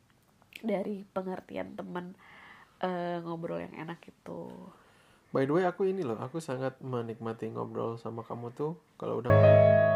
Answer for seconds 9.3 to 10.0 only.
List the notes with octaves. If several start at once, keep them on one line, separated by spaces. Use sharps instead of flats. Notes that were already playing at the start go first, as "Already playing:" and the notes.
Already playing: G#2 D#3 G#3 C#5 D#5 E5
D#5